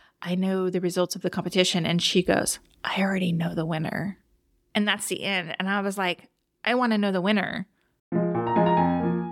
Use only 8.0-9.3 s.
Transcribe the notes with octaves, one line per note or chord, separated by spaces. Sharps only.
F3 G#3
A#2
A#5
F3 G#3 G#5
A#5
F2 G#5
F3 A#3